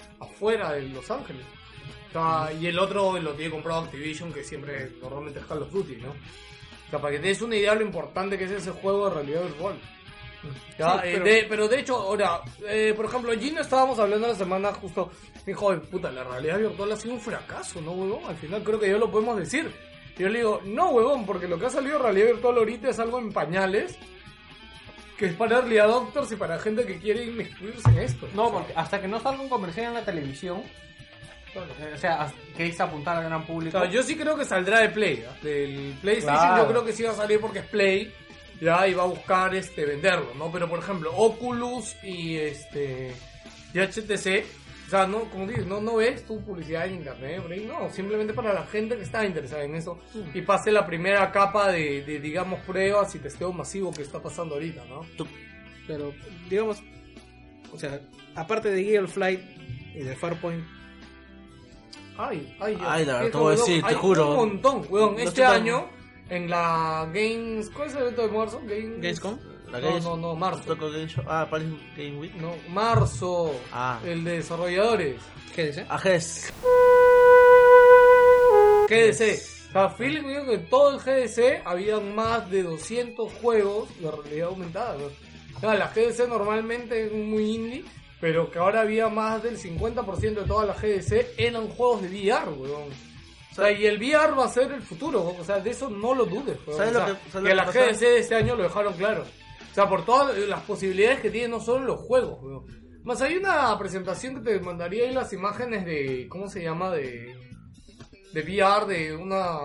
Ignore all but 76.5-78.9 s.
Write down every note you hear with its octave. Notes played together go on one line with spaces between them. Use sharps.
B4
G#4